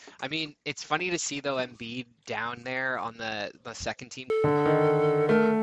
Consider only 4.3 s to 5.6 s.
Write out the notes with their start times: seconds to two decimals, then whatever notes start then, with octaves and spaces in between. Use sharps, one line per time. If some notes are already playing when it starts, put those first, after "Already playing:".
Already playing: A4
4.44 D3
4.65 D#3
5.28 A3 A#4